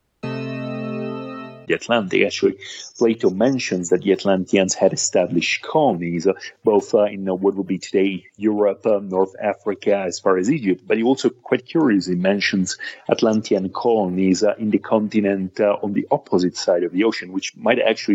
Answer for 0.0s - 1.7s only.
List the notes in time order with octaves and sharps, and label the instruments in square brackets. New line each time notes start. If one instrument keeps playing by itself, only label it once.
[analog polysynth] C3 A3 D#5 E6